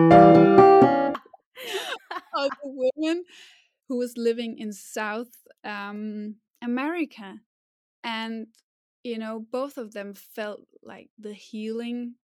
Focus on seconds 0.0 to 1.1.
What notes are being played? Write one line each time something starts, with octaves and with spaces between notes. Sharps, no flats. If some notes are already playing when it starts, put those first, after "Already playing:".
Already playing: E3
G3 D5 F5
G3
G4
C#4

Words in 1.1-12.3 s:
a woman who was living in south um, america. And you know both of them felt like the healing